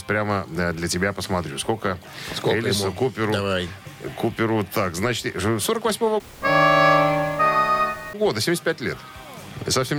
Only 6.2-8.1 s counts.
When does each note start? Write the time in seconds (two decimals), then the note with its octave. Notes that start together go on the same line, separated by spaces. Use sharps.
6.44 D#3 D4 C#5 E5 D6
7.39 A3 F#4 D#5 D#6